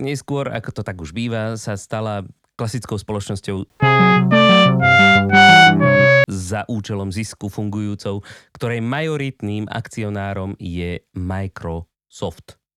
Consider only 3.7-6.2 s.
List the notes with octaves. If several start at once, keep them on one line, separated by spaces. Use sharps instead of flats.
C3 G#4
F#3
C3
A3 D5
F#3
C3
G2 F5
G3
G2
G3 F#5
E3
G2
C3 C#5
C3